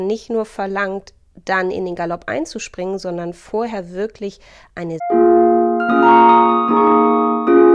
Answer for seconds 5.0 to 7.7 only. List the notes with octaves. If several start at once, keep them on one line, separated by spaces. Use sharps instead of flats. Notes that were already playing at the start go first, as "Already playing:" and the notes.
Already playing: F5
A#3 F4 G#4
F6
A#3 C#4 F4 G#4 D#6
A#5
C#6
D#6
D#6
A#3 D#4 G#4 D#6
C#6
D#6
C#4 F4 G#4 D#6